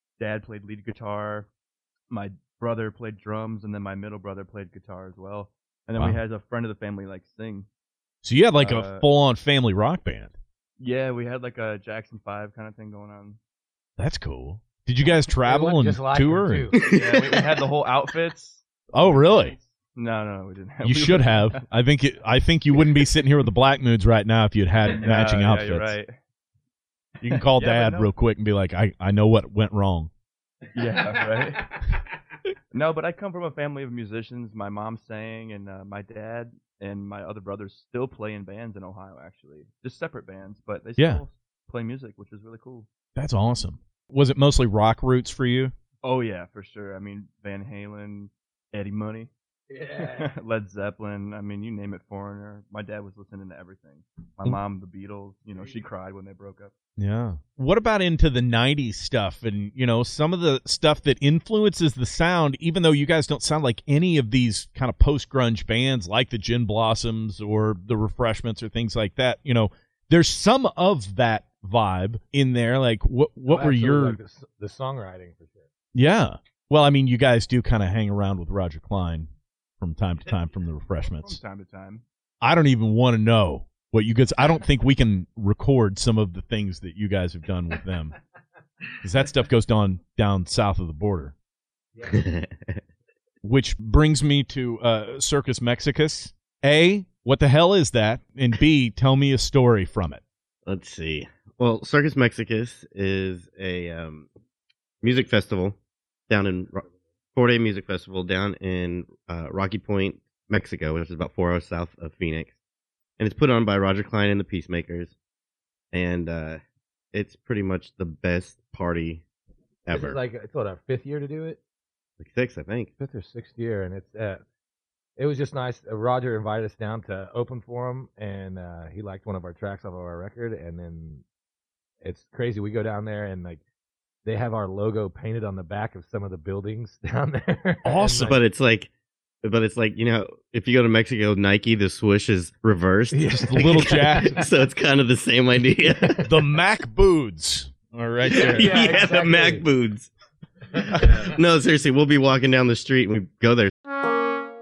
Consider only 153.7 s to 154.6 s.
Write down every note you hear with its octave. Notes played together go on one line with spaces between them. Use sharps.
C#4
A#3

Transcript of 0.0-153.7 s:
dad played lead guitar. My brother played drums, and then my middle brother played guitar as well. And then we had a friend of the family like sing. So you had like a Uh, full on family rock band. Yeah, we had like a Jackson Five kind of thing going on. That's cool. Did you guys travel looked and just like tour? and- Yeah, we, we had the whole outfits. Oh, really? No, no, we didn't. Have. You we should were- have. I think it, I think you wouldn't be sitting here with the Black Moods right now if you'd had matching yeah, outfits. You're right. You can call Yeah, Dad no. real quick and be like, "I I know what went wrong." Yeah, right. No, but I come from a family of musicians. My mom sang, and uh, my dad and my other brothers still play in bands in Ohio. Actually, just separate bands, but they still Yeah. play music, which is really cool. That's awesome. Was it mostly rock roots for you? Oh yeah, for sure. I mean, Van Halen, Eddie Money, Led Zeppelin. I mean, you name it, Foreigner. My dad was listening to everything. My mom, the Beatles. You know, she cried when they broke up. Yeah. What about into the 90s stuff and, you know, some of the stuff that influences the sound, even though you guys don't sound like any of these kind of post grunge bands like the Gin Blossoms or the Refreshments or things like that, you know, there's some of that vibe in there. Like, what, what oh, were your. like the, the songwriting for sure? Yeah. Well, I mean, you guys do kind of hang around with Roger Clyne from time to time from the From Refreshments. time to time. I don't even want to know what you guys. I don't think we can record some of the things that you guys have done with them because that stuff goes down down south of the border. Which brings me to uh, Circus Mexicus. A, what the hell is that? And B, tell me a story from it. Let's see. Well, Circus Mexicus is a um, music festival down in four day music festival down in uh, Rocky Point, Mexico, which is about four hours south of Phoenix, and it's put on by Roger Clyne and the Peacemakers, and uh, it's pretty much the best party This ever. is like it's what our fifth year to do it, like six, I think. fifth or sixth year, and it's uh, it was just nice. Uh, Roger invited us down to open for him, and uh, he liked one of our tracks off of our record, and then it's crazy. We go down there and like they have our logo painted on the back of some of the buildings down there. And, Awesome. like, But it's like, but it's like you know, if you go to Mexico, Nike, the swoosh is reversed. Yeah. Just a little jack. so it's kind of the same idea. The Mac Boots are right there. Yeah, yeah, the. Mac boots. no, seriously, we'll be walking down the street and we go there.